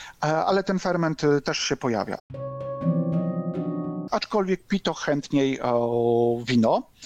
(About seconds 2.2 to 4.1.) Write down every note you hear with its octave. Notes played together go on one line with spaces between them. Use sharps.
C3 C#5
C#5
E3 F3 B3 C4 D5
F3 F#3 D#5
C#4 D4 F#4 D#5
F#3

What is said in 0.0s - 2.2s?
e, ale ten ferment e, też się pojawia.